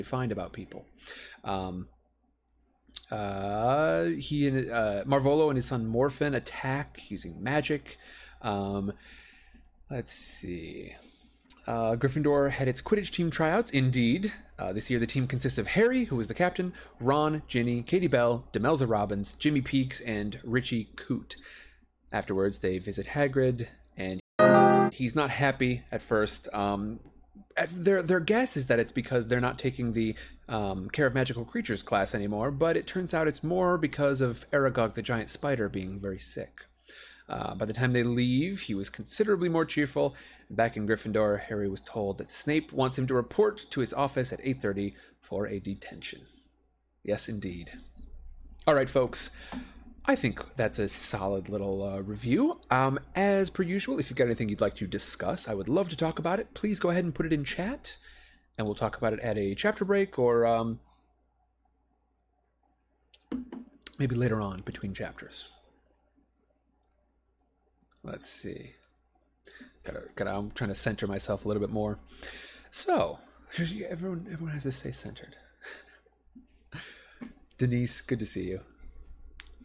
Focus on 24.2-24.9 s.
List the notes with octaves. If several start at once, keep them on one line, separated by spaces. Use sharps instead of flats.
C3 F3 G#3 D#5
G4
G4